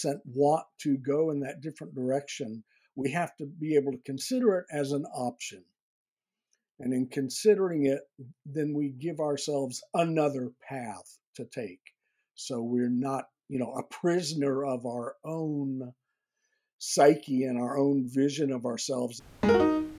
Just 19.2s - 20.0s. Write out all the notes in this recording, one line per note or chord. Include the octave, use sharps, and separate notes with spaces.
G#3
A#4
F#4
D#4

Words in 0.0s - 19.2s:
want to go in that different direction, we have to be able to consider it as an option. And in considering it, then we give ourselves another path to take. So we're not, you know, a prisoner of our own psyche and our own vision of ourselves.